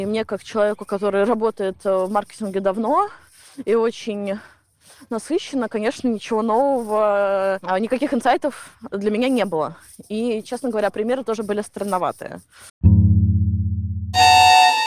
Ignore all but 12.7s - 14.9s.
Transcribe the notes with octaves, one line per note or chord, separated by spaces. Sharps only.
F2 G#2
F#5 A5 A#5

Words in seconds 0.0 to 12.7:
И мне, как человеку, который работает э, в маркетинге давно и очень насыщенно, конечно, ничего нового, а, никаких инсайтов для меня не было. И, честно говоря, примеры тоже были странноватые,